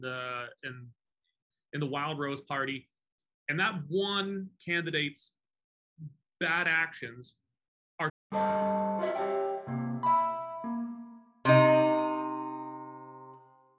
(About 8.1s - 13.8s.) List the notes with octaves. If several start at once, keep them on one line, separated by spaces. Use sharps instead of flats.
G3 G#4 A4 C5 D#5
F4 F#4 A4 D#5 E5
G4 C#5 E5 G5
C3 A#3
E5 B5
A#3
C3 D#4